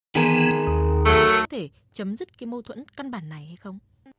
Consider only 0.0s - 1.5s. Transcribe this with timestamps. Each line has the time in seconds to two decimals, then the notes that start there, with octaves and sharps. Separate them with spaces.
0.15 D#3 E3 B3 G#4 A#4
0.67 D#2
1.06 F#3 A3